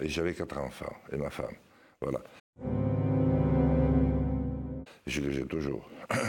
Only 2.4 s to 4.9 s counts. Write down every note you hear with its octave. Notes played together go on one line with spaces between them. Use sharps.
G#1 C#2 G#2 C3 B3 C4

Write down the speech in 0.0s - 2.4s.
Et j'avais quatre enfants, et ma femme. Voilà.